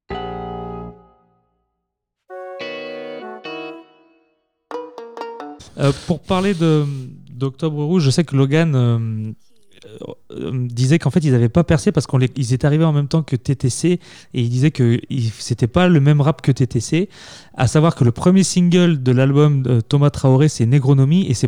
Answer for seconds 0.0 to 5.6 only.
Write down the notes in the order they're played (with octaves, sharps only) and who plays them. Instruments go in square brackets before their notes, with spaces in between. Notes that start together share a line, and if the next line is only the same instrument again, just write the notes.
[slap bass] A#1 [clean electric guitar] G4 F#5 [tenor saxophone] G#4
[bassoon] F#4 [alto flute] C#5
[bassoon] D#3 [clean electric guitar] B3 F#4
[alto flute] A3 [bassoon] F#4
[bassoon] D#3 [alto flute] E4 [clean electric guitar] F#4
[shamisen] D#3 B4
A#3
A#3 A#4
D3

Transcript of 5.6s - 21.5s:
Euh, pour parler d'Octobre Rouge, je sais que Logan euh, euh, disait qu'en fait ils n'avaient pas percé parce qu'ils étaient arrivés en même temps que TTC et il disait que c'était pas le même rap que TTC. À savoir que le premier single de l'album de Thomas Traoré c'est Negronomy et c'est